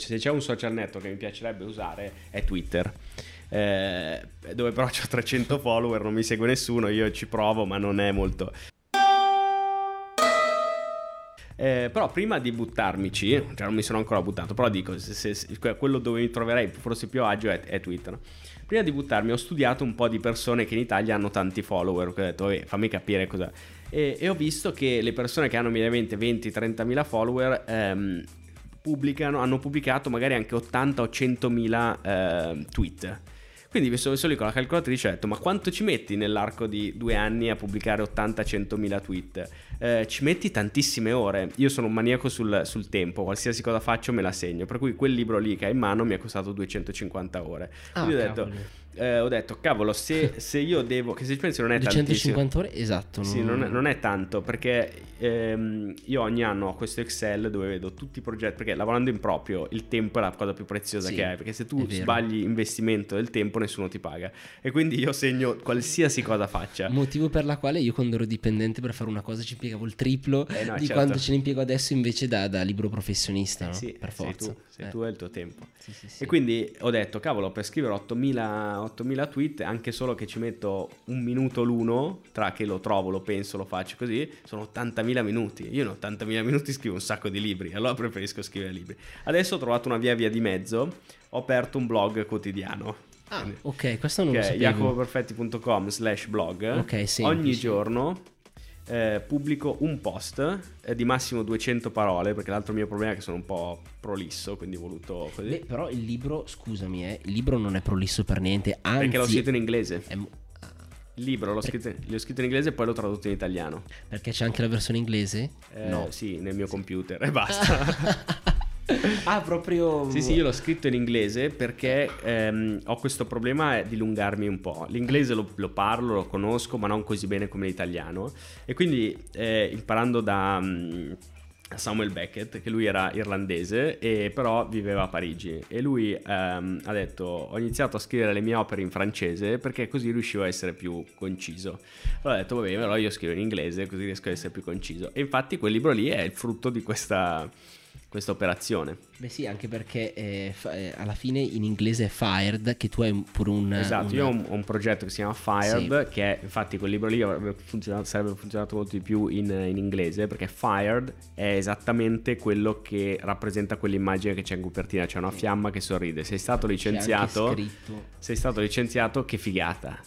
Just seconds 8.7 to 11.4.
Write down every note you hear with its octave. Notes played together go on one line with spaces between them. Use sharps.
G4
D#5 E5